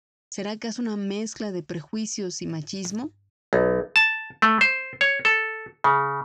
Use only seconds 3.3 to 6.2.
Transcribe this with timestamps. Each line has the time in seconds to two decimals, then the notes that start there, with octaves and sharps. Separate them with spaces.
3.53 B1
3.96 A5
4.42 A3
4.61 C5
5.01 C#5
5.25 A4
5.84 C#3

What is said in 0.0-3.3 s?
¿Será acaso una mezcla de prejuicios y machismo?